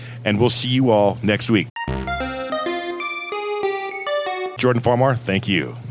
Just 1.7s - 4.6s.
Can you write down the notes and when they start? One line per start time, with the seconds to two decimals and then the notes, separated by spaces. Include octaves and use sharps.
1.76 A#5
1.88 C2
2.07 F5
2.20 C4
2.52 D#5
2.66 F4
3.00 D6
3.32 G#4
3.63 G4
3.91 C#7
4.07 D5
4.26 F#4